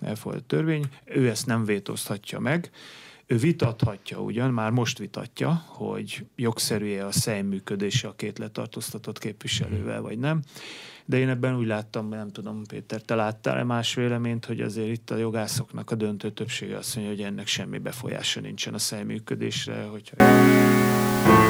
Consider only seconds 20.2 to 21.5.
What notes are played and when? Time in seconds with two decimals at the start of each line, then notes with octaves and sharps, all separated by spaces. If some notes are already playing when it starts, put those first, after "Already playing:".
Already playing: B2 G#3 C#4 F#5
21.25 A2 F3 A3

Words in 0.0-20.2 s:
elfogadott törvény, ő ezt nem vétóztatja meg, ő vitathatja ugyan, már most vitatja, hogy jogszerű-e a szem működése a két letartóztatott képviselővel, vagy nem, De én ebben úgy láttam, nem tudom, Péter, te láttál-e más véleményt, hogy azért itt a jogászoknak a döntő többsége azt mondja, hogy ennek semmi befolyása nincsen a szemműködésre, hogyha